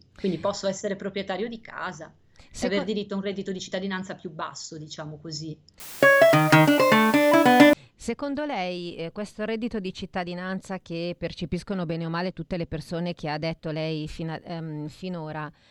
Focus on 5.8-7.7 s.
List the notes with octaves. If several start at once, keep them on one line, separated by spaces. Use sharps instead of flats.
C#5
E5
D#3
D#3
D4
C5
A3
D4
E4
B3
D4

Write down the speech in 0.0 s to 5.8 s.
Quindi posso essere proprietario di casa. Secondo... aver diritto a un reddito di cittadinanza più basso, diciamo così.